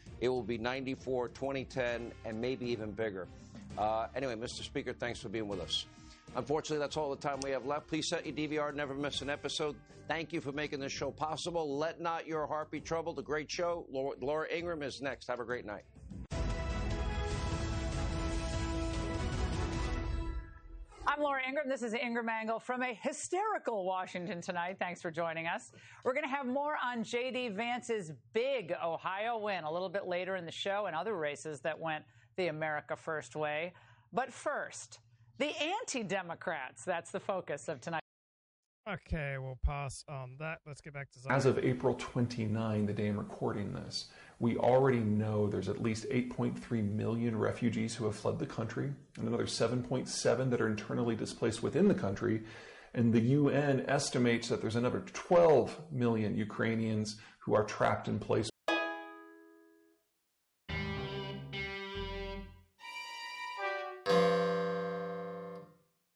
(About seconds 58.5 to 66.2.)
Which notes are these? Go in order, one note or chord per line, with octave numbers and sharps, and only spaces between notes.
E4 G#4 G#5
D#2 G#2 G3
C#2 C3
G3
F1
A#5 B5 D7
F#4 G4 D5
G2 F3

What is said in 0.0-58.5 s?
it will be '94, 2010, and maybe even bigger. Uh, anyway, Mr. Speaker, thanks for being with us. Unfortunately, that's all the time we have left. Please set your DVR, never miss an episode. Thank you for making this show possible. Let not your heart be troubled. A great show. Laura, Laura Ingraham is next. Have a great night. I'm Laura Ingraham. This is Ingraham Angle from a hysterical Washington tonight. Thanks for joining us. We're going to have more on J.D. Vance's big Ohio win a little bit later in the show and other races that went the America First way. But first, the anti Democrats. That's the focus of tonight. Okay, we'll pass on that. Let's get back to Zeihan. As of April 29, the day I'm recording this, we already know there's at least 8.3 million refugees who have fled the country, and another 7.7 that are internally displaced within the country. And the UN estimates that there's another 12 million Ukrainians who are trapped in place